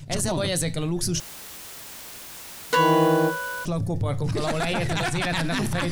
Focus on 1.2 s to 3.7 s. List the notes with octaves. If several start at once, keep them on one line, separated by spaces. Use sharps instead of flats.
D#3 E3 B4 C#5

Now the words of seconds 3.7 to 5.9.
lakóparkokkal, ahol elérted az életednek a felét,